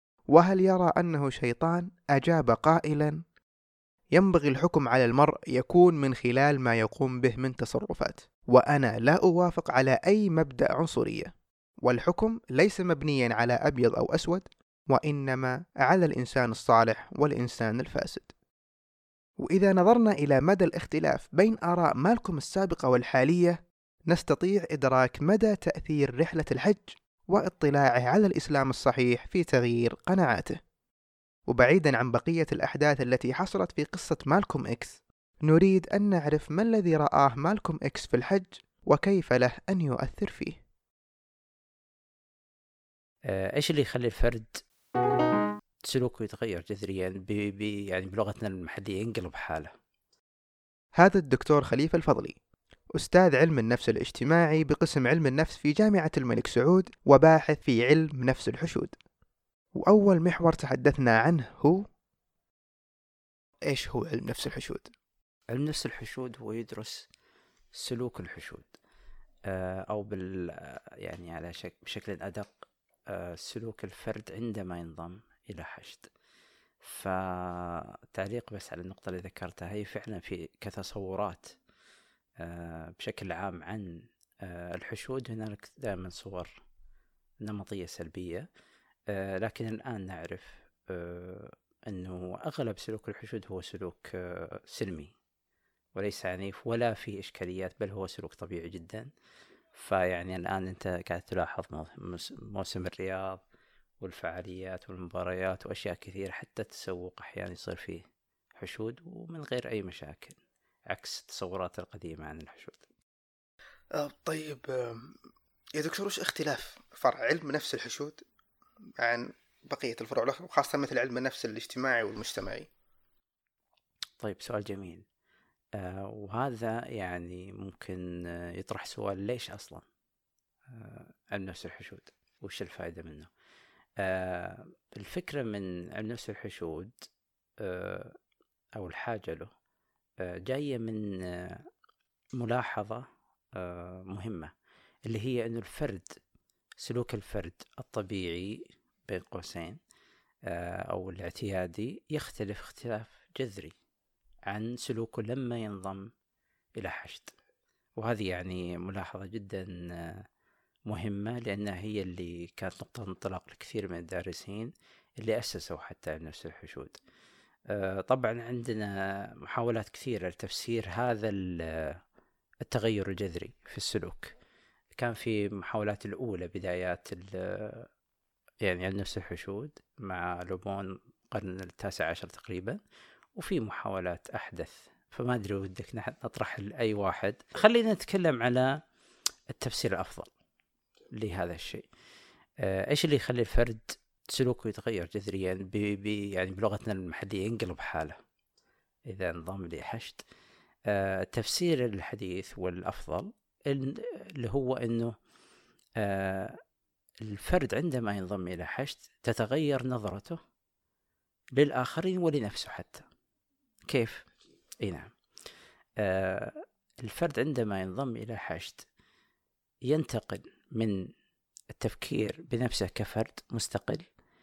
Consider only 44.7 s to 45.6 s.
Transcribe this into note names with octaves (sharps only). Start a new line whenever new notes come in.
B2 F#4
G#4
B2 F#4
D#4
G#3